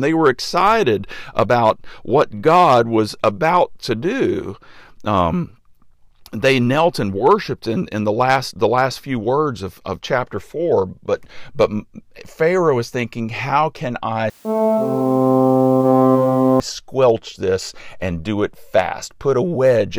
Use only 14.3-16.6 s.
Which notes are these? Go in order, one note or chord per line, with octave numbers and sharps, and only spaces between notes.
A3
C3
C3
C3